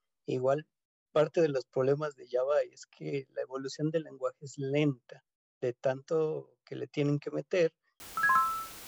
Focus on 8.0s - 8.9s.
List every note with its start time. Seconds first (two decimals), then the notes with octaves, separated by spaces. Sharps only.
8.17 E6
8.23 G#6
8.29 C6
8.35 E6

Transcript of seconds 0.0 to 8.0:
Igual parte de los problemas de Java es que la evolución del lenguaje es lenta, de tanto que le tienen que meter,